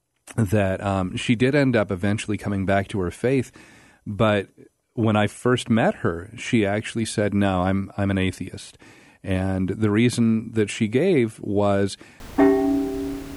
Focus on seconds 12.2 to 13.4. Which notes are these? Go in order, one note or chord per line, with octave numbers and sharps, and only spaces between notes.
C#4 D#4 G4 E5 G5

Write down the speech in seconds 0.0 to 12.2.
that um, she did end up eventually coming back to her faith, but when I first met her, she actually said, "No, I'm I'm an atheist," and the reason that she gave was.